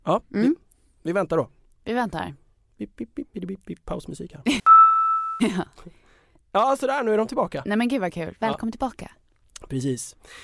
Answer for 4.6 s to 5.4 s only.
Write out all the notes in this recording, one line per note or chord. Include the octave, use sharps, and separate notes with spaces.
E6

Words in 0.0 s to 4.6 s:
Ja, Mm. vi väntar då. Vi väntar. Bip, bip, bip, bip, bip, bip, pausmusik här.